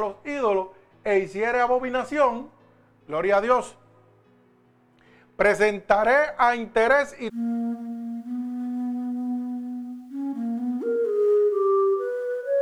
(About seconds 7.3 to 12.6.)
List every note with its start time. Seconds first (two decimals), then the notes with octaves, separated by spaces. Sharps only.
7.31 A#3
7.78 A#3
8.24 B3
10.11 C#4
10.35 A#3
10.58 B3
10.82 A#4
11.05 G#4
11.51 G4
11.98 B4
12.45 C#5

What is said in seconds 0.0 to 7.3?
los ídolos e hiciere abominación, gloria a Dios, presentaré a interés y